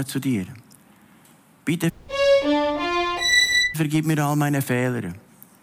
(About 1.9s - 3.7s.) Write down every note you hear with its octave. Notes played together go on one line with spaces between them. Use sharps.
C#5
D4
F4
B6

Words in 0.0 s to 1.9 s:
zu dir. Bitte